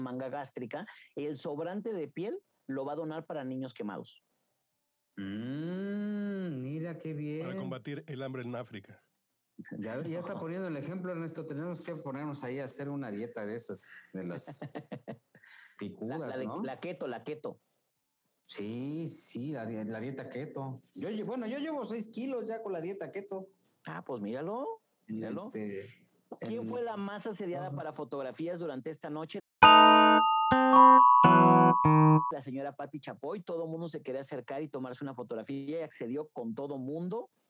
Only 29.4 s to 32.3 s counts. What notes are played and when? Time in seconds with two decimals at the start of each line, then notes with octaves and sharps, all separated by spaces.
29.63 A3 D#4 B4 A5 D#6 F7
30.52 C4
30.73 B5 C#6
31.24 E3 F#3 B3
31.85 D#3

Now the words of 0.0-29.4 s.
manga gástrica, el sobrante de piel lo va a donar para niños quemados. Mm, mira qué bien. Para combatir el hambre en África. Ya, ya está poniendo el ejemplo, Ernesto. Tenemos que ponernos ahí a hacer una dieta de esas, de las La, picudas, la de- ¿no? la keto, la keto. Sí, sí, la, la dieta keto. Yo, bueno, yo llevo seis kilos ya con la dieta keto. Ah, pues míralo. Míralo. Este, ¿Quién fue la más asediada Vamos. para fotografías durante esta noche?